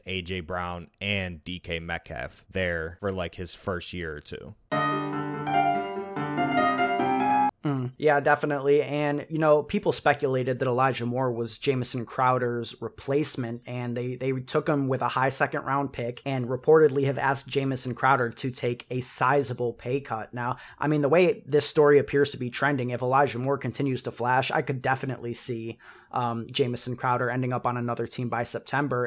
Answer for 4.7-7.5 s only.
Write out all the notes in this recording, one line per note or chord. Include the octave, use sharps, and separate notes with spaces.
D3 D#5
G3
D3
D3
G5
G3 F5
G3
G3
D3
C3 F5
F5
G3 D#5
G3 F5
C3 G5
G3 G#5
G#5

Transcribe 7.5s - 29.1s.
Mm. Yeah, definitely. And, you know, people speculated that Elijah Moore was Jamison Crowder's replacement, and they, they took him with a high second round pick and reportedly have asked Jamison Crowder to take a sizable pay cut. Now, I mean, the way this story appears to be trending, if Elijah Moore continues to flash, I could definitely see um, Jamison Crowder ending up on another team by September.